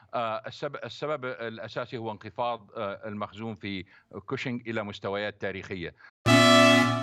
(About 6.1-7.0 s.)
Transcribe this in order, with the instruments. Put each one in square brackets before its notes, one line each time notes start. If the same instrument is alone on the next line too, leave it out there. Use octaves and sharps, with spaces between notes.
[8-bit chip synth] A#2 B3 C#4 [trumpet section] D5 E5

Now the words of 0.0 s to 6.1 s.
آه، السبب, الأساسي هو انخفاض آه، المخزون في كوشنج إلى مستويات تاريخية.